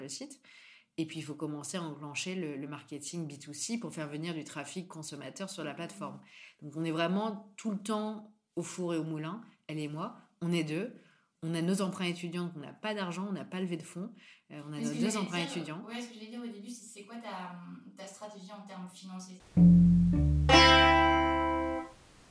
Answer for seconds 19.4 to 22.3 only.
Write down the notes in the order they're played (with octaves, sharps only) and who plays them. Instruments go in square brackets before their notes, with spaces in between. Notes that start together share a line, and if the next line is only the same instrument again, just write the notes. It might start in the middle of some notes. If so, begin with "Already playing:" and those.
[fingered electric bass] F#1 F3 D4
D2 D4
[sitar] C4 E4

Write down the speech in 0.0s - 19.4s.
le site. Et puis, il faut commencer à enclencher le, marketing B2C pour faire venir du trafic consommateur sur la plateforme. Donc, on est vraiment tout le temps au four et au moulin, elle et moi. On est deux. On a nos emprunts étudiants, on n'a pas d'argent, on n'a pas levé de fonds. Euh, on a nos deux emprunts étudiants. Oui, ce que j'allais dire au début, c'est quoi ta, ta, stratégie en termes financiers?